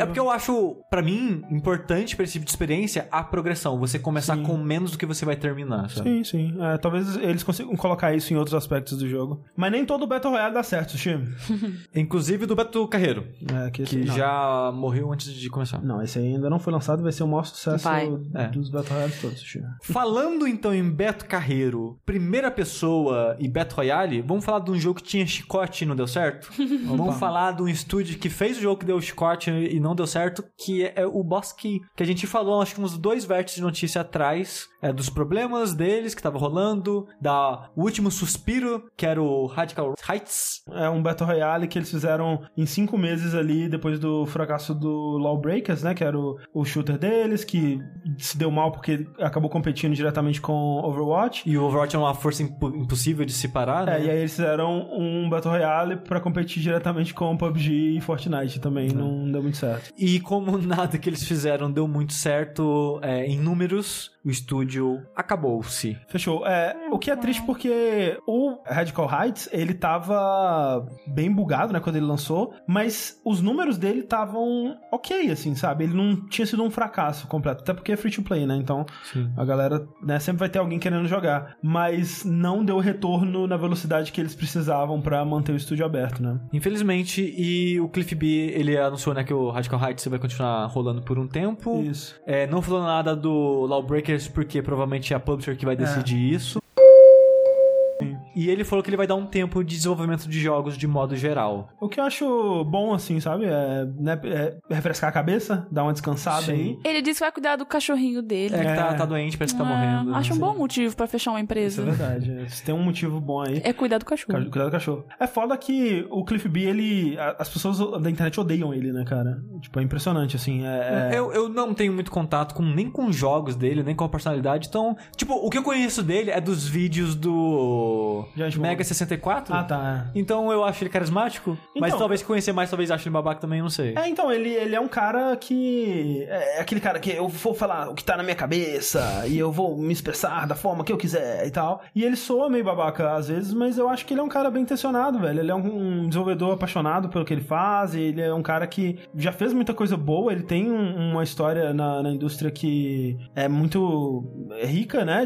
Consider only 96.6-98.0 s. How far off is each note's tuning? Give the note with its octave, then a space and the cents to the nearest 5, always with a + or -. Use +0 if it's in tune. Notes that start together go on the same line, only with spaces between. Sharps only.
C5 +25
C5 +45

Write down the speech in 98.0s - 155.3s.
sim. E ele falou que ele vai dar um tempo de desenvolvimento de jogos de modo geral. O que eu acho bom, assim, sabe? É, né, é refrescar a cabeça, dar uma descansada Sim. aí. Ele disse que vai cuidar do cachorrinho dele. É, que tá, É. tá doente, parece que tá Ah, morrendo. Acho um bom motivo pra fechar uma Isso empresa. é verdade. Se tem um motivo bom aí. É cuidar do cachorro. Ca- Cuidado do cachorro. É foda que o Cliff B, ele. As pessoas da internet odeiam ele, né, cara? Tipo, é impressionante, assim. É, é- Eu, eu não tenho muito contato com nem com jogos dele, nem com a personalidade. Então, tipo, o que eu conheço dele é dos vídeos do Gente, Mega bom. 64. Ah, tá. Então eu acho ele carismático. mas Então- talvez conhecer mais, talvez ache ele babaca também, não sei. É, então, ele, ele é um cara que. É é aquele cara que eu vou falar o que tá na minha cabeça e eu vou me expressar da forma que eu quiser e tal. E ele soa meio babaca às vezes, mas eu acho que ele é um cara bem intencionado, velho. Ele é um, desenvolvedor apaixonado pelo que ele faz, ele é um cara que já fez muita coisa boa, ele tem um- uma história na, na indústria que é muito rica, né?